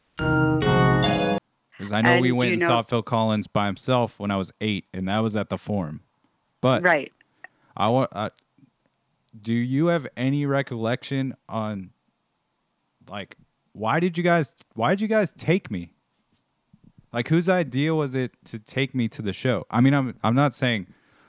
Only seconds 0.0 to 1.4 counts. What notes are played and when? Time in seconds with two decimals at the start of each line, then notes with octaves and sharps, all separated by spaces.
0.19 E2 C3 D#3 F6
0.62 B1 G#2 C3 F3 F#4 G#4
1.04 G3 B4 C#5 F5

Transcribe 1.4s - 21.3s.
Because I know And we went and know- saw Phil Collins by himself when I was eight, and that was at the Forum. But right. I want. Uh, do you have any recollection on, like, why did you guys? Why did you guys take me? Like, whose idea was it to take me to the show? I mean, I'm I'm not saying.